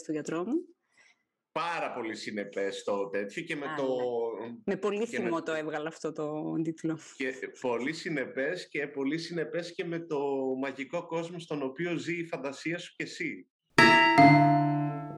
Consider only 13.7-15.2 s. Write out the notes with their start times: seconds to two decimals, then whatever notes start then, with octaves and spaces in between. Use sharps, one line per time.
13.78 E4 A#5
14.18 D3 F5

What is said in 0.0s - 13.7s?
στο γιατρό μου πάρα πολύ συνεπές το τέτοιο και με το... Ναι. Με πολύ θυμό το έβγαλα αυτό το τίτλο. Και πολύ συνεπές και πολύ συνεπές και με το μαγικό κόσμο στον οποίο ζει η φαντασία σου και εσύ.